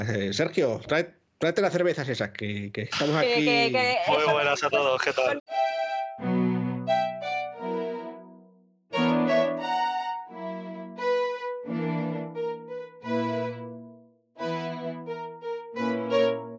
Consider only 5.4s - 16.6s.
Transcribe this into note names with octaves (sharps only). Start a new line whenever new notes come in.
E5 G5
B2 F#3 B3
E5 G5
D5 F#5
F#3 B3 E4 A#4
E3 B3 D4 A#4 C#5
C#5 E5
F#5 A#5
F#3 A#3 E4
B4
E3 A#3 D4
A#4
B4
A#2 A#3 E4 B4
E3 B3 E4 B4
A#4
A#4
A#2 A#3 C#4 E4 B4
A#4 C#5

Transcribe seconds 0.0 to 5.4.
Eh, Sergio, trae, Tráete las cervezas esas, que, estamos aquí. Muy buenas a todos, ¿qué tal?